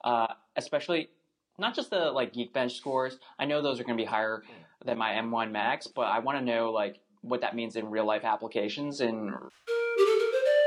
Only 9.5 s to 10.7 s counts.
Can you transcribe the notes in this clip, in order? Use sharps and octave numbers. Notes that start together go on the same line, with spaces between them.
A#4
G4
A4
A#4
C5
D5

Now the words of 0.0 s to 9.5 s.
Uh, especially not just the like Geekbench scores. I know those are going to be higher than my M1 Max, but I want to know like what that means in real life applications and